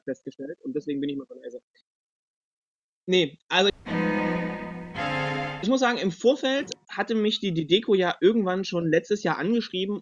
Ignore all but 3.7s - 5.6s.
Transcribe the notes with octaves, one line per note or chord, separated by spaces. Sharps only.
F3 G3 G#3 B3 D#4
D3 C4 G#4 A4 F5